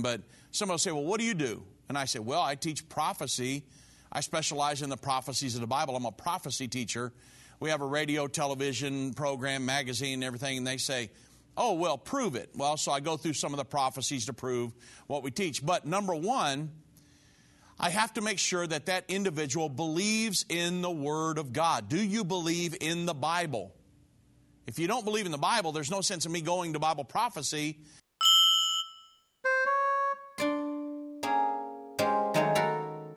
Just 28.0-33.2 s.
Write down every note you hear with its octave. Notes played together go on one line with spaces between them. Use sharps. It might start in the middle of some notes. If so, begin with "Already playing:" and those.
E6 F#7 G7
C5
C#5
D4 D5 C6
A#3 C#4 G#4
G#3 C#4 F4 G4 C5
D#3 F#3 G#3 A3 G#4 C#5
F#4 A4 A#4 F5 B5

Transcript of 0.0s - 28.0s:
But somebody will say, well, what do you do? And I say, well, I teach prophecy. I specialize in the prophecies of the Bible. I'm a prophecy teacher. We have a radio, television program, magazine, and everything. And they say, oh, well, prove it. Well, so I go through some of the prophecies to prove what we teach. But number one, I have to make sure that that individual believes in the Word of God. Do you believe in the Bible? If you don't believe in the Bible, there's no sense in me going to Bible prophecy